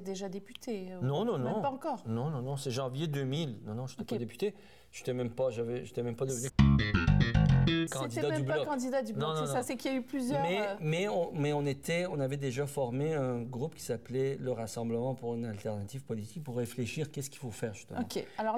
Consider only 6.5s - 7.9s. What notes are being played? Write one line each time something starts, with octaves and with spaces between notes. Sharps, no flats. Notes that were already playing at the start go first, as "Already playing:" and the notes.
C#2
G#2
E2
G1
A#2
G#1
F1
E3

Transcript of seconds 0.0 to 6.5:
déjà député. euh, Non, non, même non. Pas encore. Non, non, non. C'est janvier 2000. Non, non, je n'étais pas député. Je n'étais même pas, j'étais même pas devenu